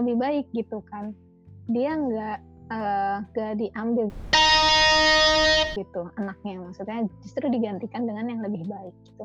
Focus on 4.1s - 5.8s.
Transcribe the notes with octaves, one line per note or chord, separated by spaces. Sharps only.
D#5 A#5